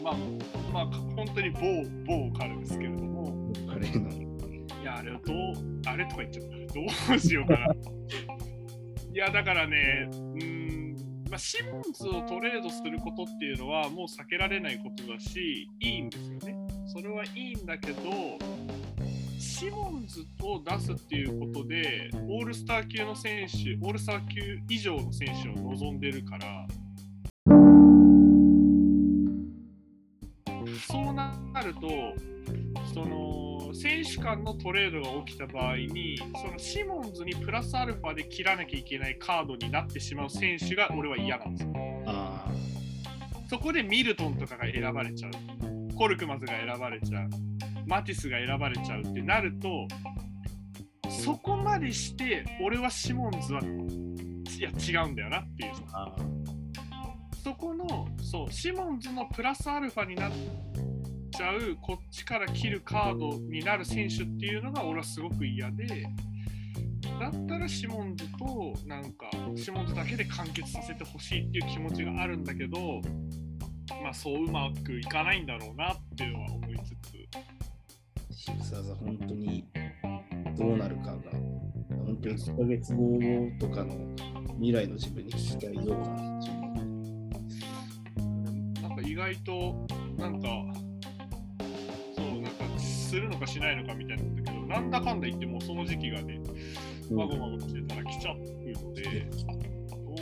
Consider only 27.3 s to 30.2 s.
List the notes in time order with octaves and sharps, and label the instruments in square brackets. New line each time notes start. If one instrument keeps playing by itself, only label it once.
[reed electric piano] D#2 G3 A#3 D4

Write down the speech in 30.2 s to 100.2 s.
そうなると、その選手間のトレードが起きた場合に、そのシモンズにプラスアルファで切らなきゃいけないカードになってしまう選手が俺は嫌なんですよ。そこでミルトンとかが選ばれちゃう、コルクマズが選ばれちゃう、マティスが選ばれちゃうってなると、そこまでして、俺はシモンズは、いや、違うんだよなっていう。あそこの、そう、シモンズのプラスアルファになっちゃう、こっちから切るカードになる選手っていうのが俺はすごく嫌で、だったらシモンズと、なんか、シモンズだけで完結させてほしいっていう気持ちがあるんだけど、まあそううまくいかないんだろうなっていうのは思いつつ、シクサーズは本当にどうなるかが、本当に1ヶ月後 とかの未来の自分に聞きたいような。なんか意外と、なんか、そう、なんか、するのかしないのかみたいなんだけど、なんだかんだ言ってもうその時期がね、まごまごしてたら来ちゃうので、あ